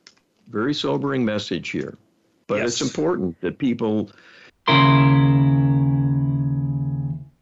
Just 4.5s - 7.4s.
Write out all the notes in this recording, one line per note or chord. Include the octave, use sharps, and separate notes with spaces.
D#2 C#3 E4 A#4 C6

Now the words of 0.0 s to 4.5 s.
very sobering message here. But yes. it's important that people